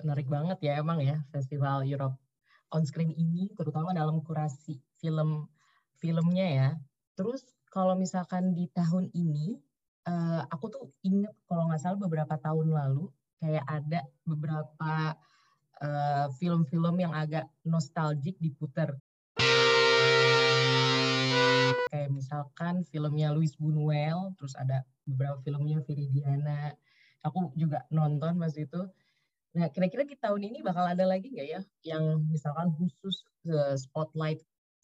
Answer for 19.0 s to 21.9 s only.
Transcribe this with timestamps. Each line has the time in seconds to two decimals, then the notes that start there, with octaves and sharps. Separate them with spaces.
19.40 C3 A#4
21.32 B4